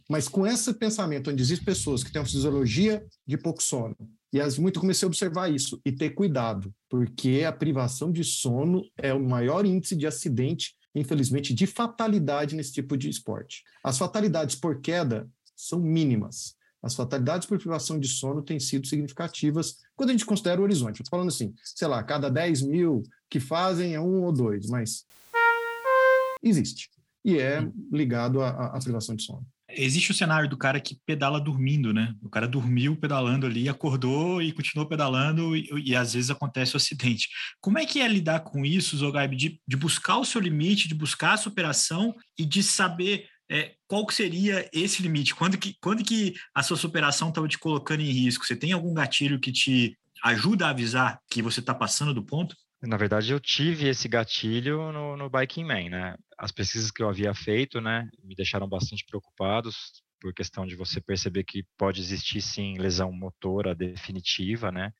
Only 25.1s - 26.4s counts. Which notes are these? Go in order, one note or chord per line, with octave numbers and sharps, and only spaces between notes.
A#4
C5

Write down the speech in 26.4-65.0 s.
existe. E é ligado à, à privação de sono. Existe o cenário do cara que pedala dormindo, né? O cara dormiu pedalando ali, acordou e continuou pedalando e, e às vezes acontece o acidente. Como é que é lidar com isso, Zogaib, de, de buscar o seu limite, de buscar a superação e de saber é, qual que seria esse limite? Quando que, quando que a sua superação estava te colocando em risco? Você tem algum gatilho que te ajuda a avisar que você está passando do ponto? Na verdade, eu tive esse gatilho no, no Biking Man, né? As pesquisas que eu havia feito, né, me deixaram bastante preocupados. Por questão de você perceber que pode existir sim lesão motora definitiva, né?